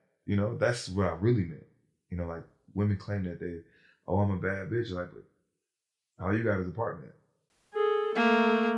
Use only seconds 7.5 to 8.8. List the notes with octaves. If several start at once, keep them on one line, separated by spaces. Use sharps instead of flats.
G#4 A4
A3 A#3